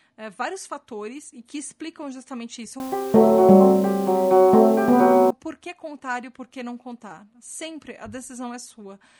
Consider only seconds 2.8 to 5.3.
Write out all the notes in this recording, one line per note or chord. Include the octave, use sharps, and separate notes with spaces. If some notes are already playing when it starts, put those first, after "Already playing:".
Already playing: C4
G4
F#3 A3
F#3
G3
C4
G4
F#3
F#3
A3 C4
G4
B3
F#3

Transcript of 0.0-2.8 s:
é, vários fatores e que explicam justamente isso.